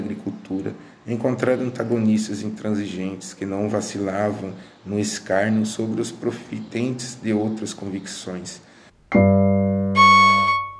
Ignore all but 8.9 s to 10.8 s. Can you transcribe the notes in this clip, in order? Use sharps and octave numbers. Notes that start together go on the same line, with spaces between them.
G2 C7
C#6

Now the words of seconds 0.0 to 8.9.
agricultura, encontrar antagonistas intransigentes que não vacilavam no escárnio sobre os profitentes de outras convicções.